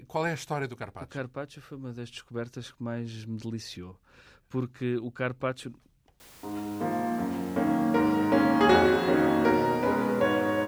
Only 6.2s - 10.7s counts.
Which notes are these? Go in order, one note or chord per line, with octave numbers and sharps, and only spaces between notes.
G#2
F3 A#3
F#2
D#3 A#3 C#4
G#2 A#4
D#3 A#3 C#4
G#4
F2 F#4
D#3 A#3 C#4
B2 A#4
G#3 C#4 B4
G#2 C#5